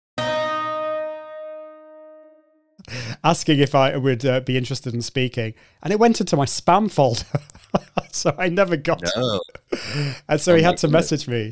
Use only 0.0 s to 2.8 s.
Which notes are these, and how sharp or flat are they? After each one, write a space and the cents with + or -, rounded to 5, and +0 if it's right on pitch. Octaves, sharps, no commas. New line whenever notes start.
D#4 -5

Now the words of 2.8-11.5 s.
asking if I would uh, be interested in speaking, and it went into my spam folder. so I never got no. it. And so oh he had to message me.